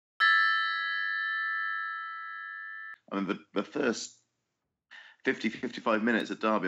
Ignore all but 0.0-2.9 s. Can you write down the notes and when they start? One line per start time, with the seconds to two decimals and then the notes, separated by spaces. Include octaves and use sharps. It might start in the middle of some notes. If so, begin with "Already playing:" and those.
0.20 E6 G#6 A6 B6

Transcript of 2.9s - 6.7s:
I mean, the, the first 50, 55 minutes at Derby.